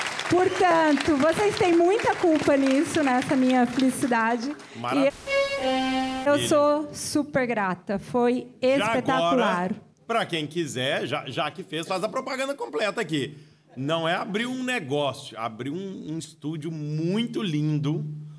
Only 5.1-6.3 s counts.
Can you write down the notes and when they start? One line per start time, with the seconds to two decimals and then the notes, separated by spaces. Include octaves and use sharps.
5.28 C#5
5.62 C4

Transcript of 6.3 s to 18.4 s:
eu sou super grata. Foi espetacular. Para quem quiser, já, já que fez, faz a propaganda completa aqui. Não é abrir um negócio, abrir um, um estúdio muito lindo,